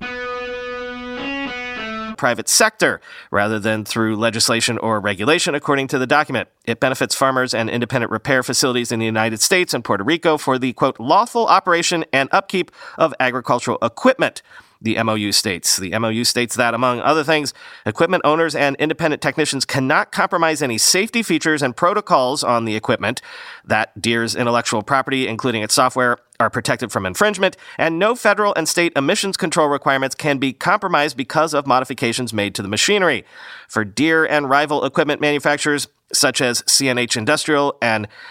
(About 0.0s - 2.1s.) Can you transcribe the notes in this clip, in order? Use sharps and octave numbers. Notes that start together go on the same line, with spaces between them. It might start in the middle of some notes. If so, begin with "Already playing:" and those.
B3
C#4
B3
A3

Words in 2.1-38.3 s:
private sector, rather than through legislation or regulation, according to the document. It benefits farmers and independent repair facilities in the United States and Puerto Rico for the, quote, lawful operation and upkeep of agricultural equipment the MOU states. The MOU states that, among other things, equipment owners and independent technicians cannot compromise any safety features and protocols on the equipment, that Deere's intellectual property, including its software, are protected from infringement, and no federal and state emissions control requirements can be compromised because of modifications made to the machinery. For Deere and rival equipment manufacturers such as CNH Industrial and